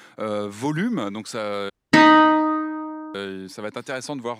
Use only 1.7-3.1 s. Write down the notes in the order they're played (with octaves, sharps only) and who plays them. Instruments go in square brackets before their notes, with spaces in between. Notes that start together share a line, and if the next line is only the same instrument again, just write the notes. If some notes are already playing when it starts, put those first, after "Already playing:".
[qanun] D#4 B5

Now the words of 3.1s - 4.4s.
ça va être intéressant de voir.